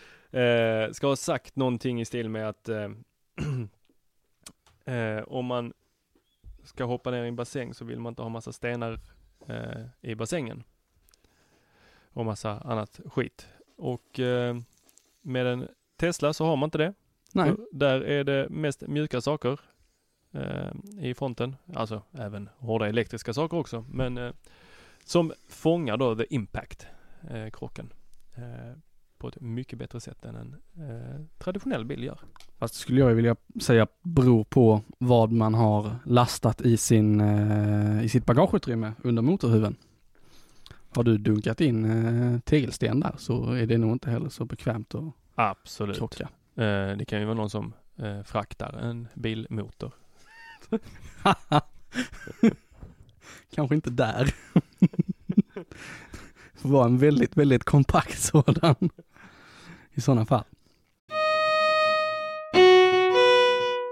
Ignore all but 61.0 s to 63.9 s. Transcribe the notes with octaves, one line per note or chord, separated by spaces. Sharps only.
D#5
F#4
B4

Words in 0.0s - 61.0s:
Eh, ska ha sagt någonting i stil med att eh, eh, om man ska hoppa ner i en bassäng så vill man inte ha massa stenar eh, i bassängen. Och massa annat skit. Och eh, med en Tesla så har man inte det. Nej, För Där är det mest mjuka saker eh, i fronten. Alltså även hårda elektriska saker också. Men eh, som fångar då the impact, eh, krocken. Eh, på ett mycket bättre sätt än en eh, traditionell bil gör. fast det skulle jag vilja säga beror på vad man har lastat i sin, eh, i sitt bagageutrymme under motorhuven. Har du dunkat in eh, tegelsten där så är det nog inte heller så bekvämt att Absolut. krocka. Eh, det kan ju vara någon som eh, fraktar en bilmotor. Kanske inte där. Får vara en väldigt, väldigt kompakt sådan. I sådana fall.